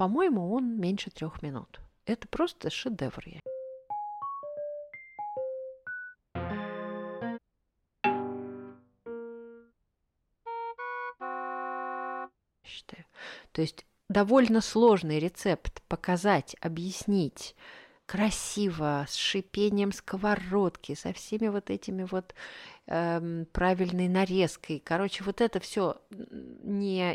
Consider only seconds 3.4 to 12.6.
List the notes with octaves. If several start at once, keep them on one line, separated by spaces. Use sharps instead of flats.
C5
G#5
C#6
D5
D5
C7
G#5
C5
F#6
F2 B2 F3
F3 G#3 A6
A#3
G2 B2 G3 G#5
A#3
A#4
B4 C#6
C4 F#4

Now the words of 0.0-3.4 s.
по-моему, он меньше трех минут. Это просто шедевр, я